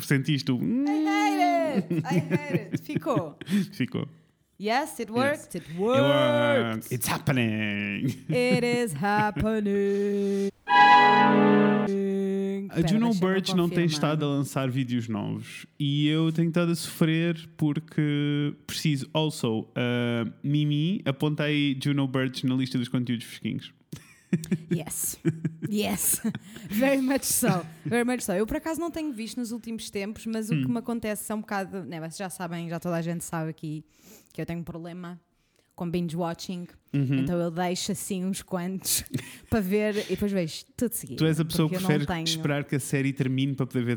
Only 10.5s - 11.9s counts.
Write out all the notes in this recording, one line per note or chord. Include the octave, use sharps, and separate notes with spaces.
D3 G#3 B3 D4 G#5 B5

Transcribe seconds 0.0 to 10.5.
Sentiste o. I hate it! I hate it! Ficou. Ficou. Yes, it worked. It It worked. It's happening. It is happening.